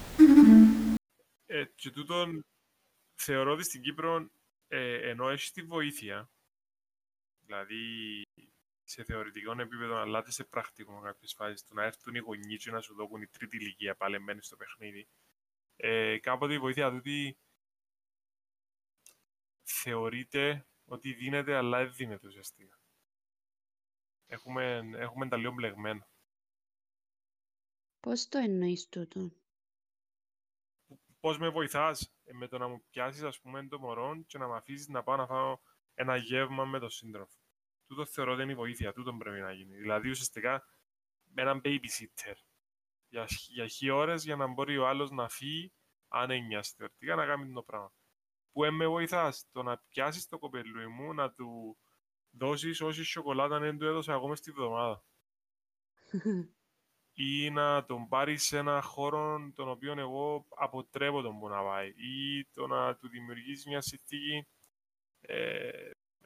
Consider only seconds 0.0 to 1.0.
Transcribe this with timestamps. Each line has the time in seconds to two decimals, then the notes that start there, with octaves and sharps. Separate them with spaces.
0.19 D#4
0.27 C#4
0.36 D4
0.44 A3